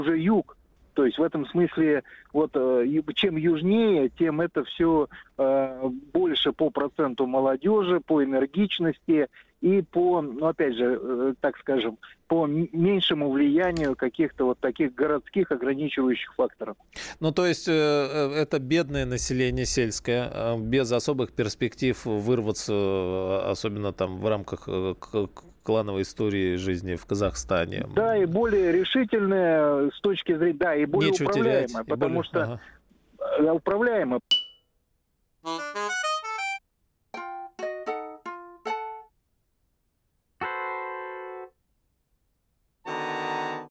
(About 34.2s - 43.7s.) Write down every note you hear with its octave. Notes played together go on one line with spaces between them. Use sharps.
F#7
E3
D4
G#3
F#5
D#5
A4
G5
F4 G5
F#4 D#5
D#4 A4 F#5
F4
A4 F#5 G5 A5
F#4 A4 B4 C5
D3 D#3 B3 F#4 A5 A#5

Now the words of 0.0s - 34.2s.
уже юг. То есть в этом смысле, вот э, чем южнее, тем это все э, больше по проценту молодежи, по энергичности и по, ну, опять же, э, так скажем, по меньшему влиянию каких-то вот таких городских ограничивающих факторов. Ну, то есть э, э, это бедное население сельское, без особых перспектив вырваться, особенно там в рамках клановой истории жизни в Казахстане. Да, и более решительное с точки зрения, да, и более Нечего управляемое, терять, потому более... что ага управляемы,